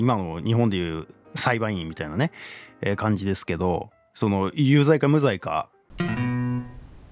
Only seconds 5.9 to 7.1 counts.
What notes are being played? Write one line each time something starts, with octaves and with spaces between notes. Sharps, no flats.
F3
A2
B2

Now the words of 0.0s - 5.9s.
今の日本でいう裁判員みたいなね、えー、感じですけどその有罪か無罪か